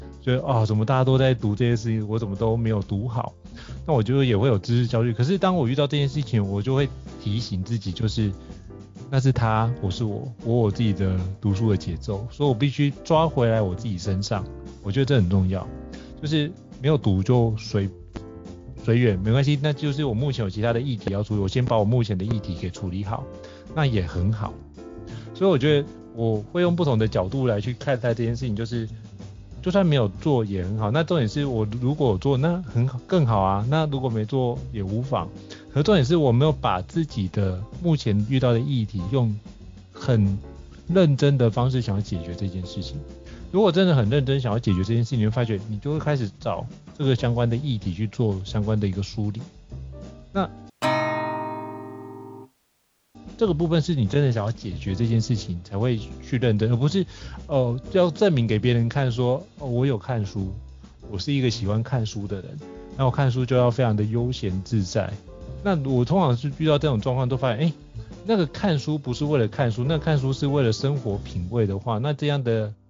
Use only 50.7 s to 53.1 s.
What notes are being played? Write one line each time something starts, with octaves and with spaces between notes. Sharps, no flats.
A2 C3 D#4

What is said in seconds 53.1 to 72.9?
这个部分是你真的想要解决这件事情才会去认真，而不是呃要证明给别人看说哦我有看书，我是一个喜欢看书的人，那我看书就要非常的悠闲自在。那我通常是遇到这种状况都发现，哎。那个看书不是为了看书，那看书是为了生活品味的话，那这样的